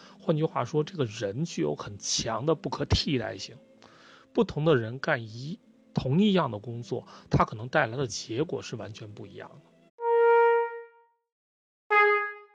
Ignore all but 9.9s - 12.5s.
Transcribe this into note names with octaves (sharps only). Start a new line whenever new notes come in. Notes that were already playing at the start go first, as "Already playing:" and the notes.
A#4
G#4